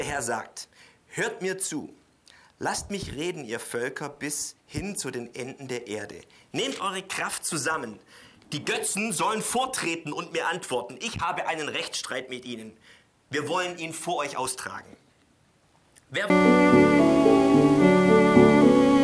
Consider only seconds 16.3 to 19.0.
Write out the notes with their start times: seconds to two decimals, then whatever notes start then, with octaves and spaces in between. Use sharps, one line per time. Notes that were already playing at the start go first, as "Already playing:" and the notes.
Already playing: F#3 D4
16.45 B3
16.72 D2
16.99 C#4 E4
17.25 G4
17.53 D3
17.80 F#3 D4
18.08 A3
18.35 D2
18.62 B3 C#4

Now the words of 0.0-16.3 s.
Herr, sagt: Hört mir zu. Lasst mich reden, ihr Völker, bis hin zu den Enden der Erde. Nehmt eure Kraft zusammen. Die Götzen sollen vortreten und mir antworten. Ich habe einen Rechtsstreit mit ihnen. Wir wollen ihn vor euch austragen. Wer